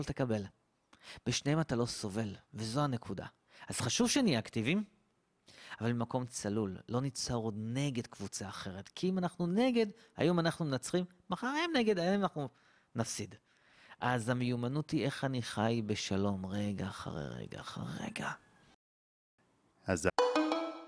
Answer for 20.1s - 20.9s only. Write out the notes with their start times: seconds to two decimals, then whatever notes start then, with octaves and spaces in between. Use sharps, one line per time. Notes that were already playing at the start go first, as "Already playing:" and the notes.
20.18 B4
20.36 D#4
20.52 E4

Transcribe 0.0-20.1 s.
תקבל. בשניהם אתה לא סובל, וזו הנקודה. אז חשוב שנהיה אקטיביים, אבל ממקום צלול. לא ניצור עוד נגד קבוצה אחרת. כי אם אנחנו נגד, היום אנחנו מנצחים, מחר הם נגד, היום אנחנו נפסיד. אז המיומנות היא איך אני חי בשלום, רגע אחרי רגע אחרי רגע. אז